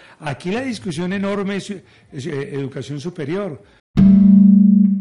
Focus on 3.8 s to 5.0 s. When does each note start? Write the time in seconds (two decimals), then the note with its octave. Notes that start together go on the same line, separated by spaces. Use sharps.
3.97 G3 A3